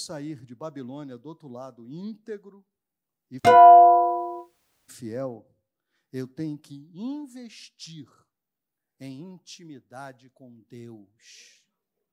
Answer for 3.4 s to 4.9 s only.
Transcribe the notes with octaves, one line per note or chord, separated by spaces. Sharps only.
F4 B4